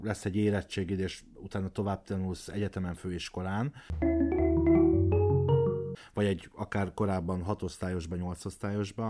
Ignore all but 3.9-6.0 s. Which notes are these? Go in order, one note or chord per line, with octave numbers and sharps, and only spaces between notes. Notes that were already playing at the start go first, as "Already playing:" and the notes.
Already playing: D#2
C#4 E4
C#4
F#4
D#2 E4
D#3
E4
F#3 F#4
F#2
F#2 G#4
C#3
C#3 A#4
F#3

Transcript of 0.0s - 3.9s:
lesz egy érettségid, és utána tovább tanulsz egyetemen főiskolán,